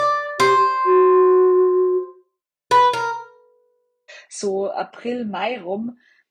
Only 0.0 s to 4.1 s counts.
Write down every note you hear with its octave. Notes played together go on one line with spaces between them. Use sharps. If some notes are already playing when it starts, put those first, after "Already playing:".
Already playing: D5
G4 C5
F#4
B4
A#4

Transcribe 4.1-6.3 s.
So April, Mai rum.